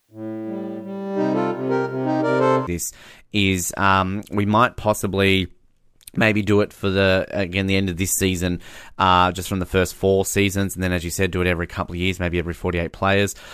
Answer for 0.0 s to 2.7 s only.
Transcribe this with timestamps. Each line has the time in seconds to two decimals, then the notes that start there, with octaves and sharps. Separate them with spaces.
0.11 A2
0.46 G3
0.81 G3
1.16 C3 D#4 G4
1.34 F4 A4
1.52 C3
1.69 G4 A#4
1.87 C3
2.05 D#4 G4
2.22 C3 A#4 D5
2.40 A4 C5